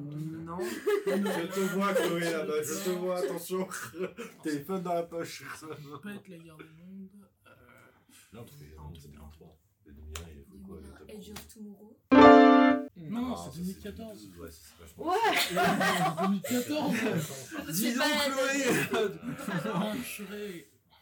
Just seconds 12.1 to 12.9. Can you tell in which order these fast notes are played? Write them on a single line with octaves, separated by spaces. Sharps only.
C4 D4 A4 D5 F5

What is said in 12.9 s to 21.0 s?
Non, Ah, c'est ça, 2014. 2012, Ouais, c'est. Ouais 2014 Dis donc, Chloé Ah, purée.